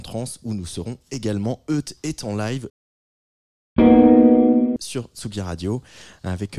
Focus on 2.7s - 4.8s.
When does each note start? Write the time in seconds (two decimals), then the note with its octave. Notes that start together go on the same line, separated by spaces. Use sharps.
3.78 A#3 B3 D#4 F#4